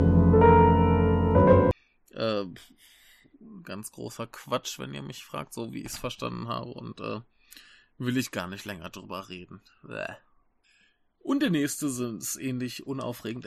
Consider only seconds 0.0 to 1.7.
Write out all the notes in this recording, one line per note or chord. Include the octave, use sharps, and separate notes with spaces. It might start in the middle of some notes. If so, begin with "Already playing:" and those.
Already playing: F1 F2 C#3 E3 B4
A4
A#4
G1 F#2 D3 B4
C5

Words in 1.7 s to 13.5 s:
Äh, ganz großer Quatsch, wenn ihr mich fragt, so wie ich es verstanden habe. Und äh, will ich gar nicht länger drüber reden. Bäh. Und der nächste sind ähnlich unaufregend.